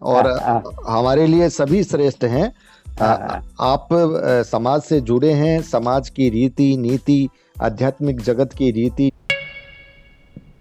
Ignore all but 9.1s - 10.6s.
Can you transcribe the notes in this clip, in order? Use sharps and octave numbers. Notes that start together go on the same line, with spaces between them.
C#5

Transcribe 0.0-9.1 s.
और हाँ, हमारे लिए सभी श्रेष्ठ हैं। आप समाज से जुड़े हैं समाज की रीति नीति आध्यात्मिक जगत की रीति